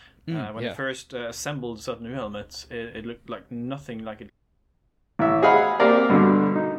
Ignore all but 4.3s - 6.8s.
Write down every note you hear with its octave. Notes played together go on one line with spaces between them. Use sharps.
A1 E5
G#4 C5 D#5 F5 F#5 B5
A#3 C4 G4 A#4 D5
G2 B2 D3
D#4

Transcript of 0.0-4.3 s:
uh, when yeah. they first uh, assembled the Sutton Hoo helmet, it, it looked like nothing like it